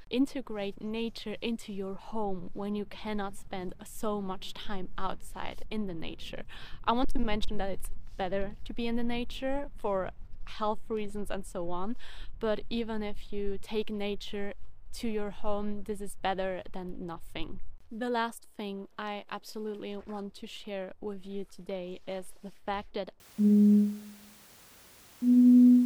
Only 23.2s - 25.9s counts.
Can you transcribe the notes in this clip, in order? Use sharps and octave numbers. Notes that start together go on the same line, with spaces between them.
G#3
B3